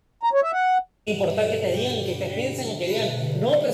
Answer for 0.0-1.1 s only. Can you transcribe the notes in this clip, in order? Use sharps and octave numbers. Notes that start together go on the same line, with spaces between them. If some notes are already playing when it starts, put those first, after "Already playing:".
A#5
C#5
E5
F#5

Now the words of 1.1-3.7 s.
importar que te digan, que te piensen o que digan, no, pero